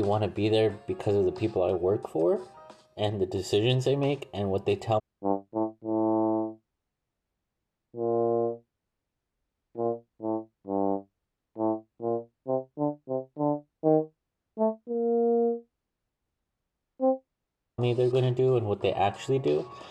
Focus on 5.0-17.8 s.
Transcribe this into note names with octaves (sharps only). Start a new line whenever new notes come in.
G2
A2
A2
A#2
A#2
A2
G2
A2
A#2
C3
D3
C3
D3
D#3
A3
A#3
C4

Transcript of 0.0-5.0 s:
want to be there because of the people I work for and the decisions they make and what they tell